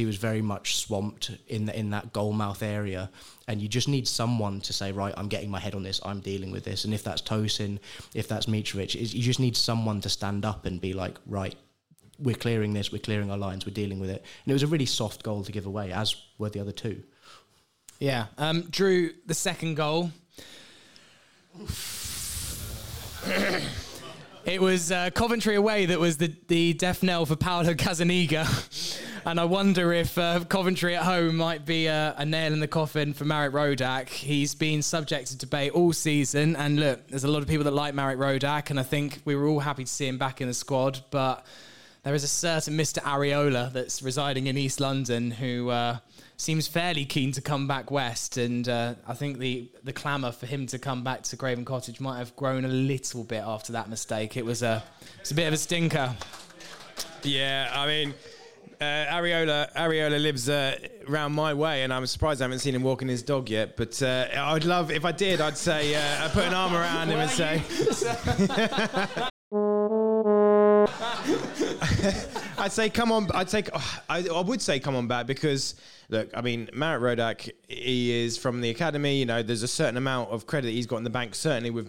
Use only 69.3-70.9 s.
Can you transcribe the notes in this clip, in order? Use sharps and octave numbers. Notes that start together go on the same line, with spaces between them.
G#3
A3
G#3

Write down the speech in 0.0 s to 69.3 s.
He was very much swamped in the, in that goal mouth area, and you just need someone to say, right, I'm getting my head on this. I'm dealing with this. And if that's Tosin, if that's Mitrovic, you just need someone to stand up and be like, right. We're clearing this, we're clearing our lines, we're dealing with it. And it was a really soft goal to give away, as were the other two. Yeah. Um, Drew, the second goal. It was uh, Coventry away that was the, the death knell for Paolo Gazzaniga. and I wonder if uh, Coventry at home might be a, a, nail in the coffin for Marek Rodak. He's been subject to debate all season. And look, there's a lot of people that like Marek Rodak, and I think we were all happy to see him back in the squad. But there is a certain Mr. Areola that's residing in East London who uh, seems fairly keen to come back west, and uh, I think the the clamour for him to come back to Craven Cottage might have grown a little bit after that mistake. It was a it's a bit of a stinker. Yeah, I mean. Uh, Areola Areola lives uh, around my way, and I'm surprised I haven't seen him walking his dog yet. But uh, I'd love if I did. I'd say uh, I'd put an arm around him and say,